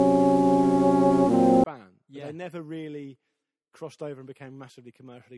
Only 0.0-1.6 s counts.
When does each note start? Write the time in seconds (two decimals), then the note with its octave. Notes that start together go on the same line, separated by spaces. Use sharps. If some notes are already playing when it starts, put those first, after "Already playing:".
Already playing: C3 F#3 C#4
1.28 A#2 F#3 C4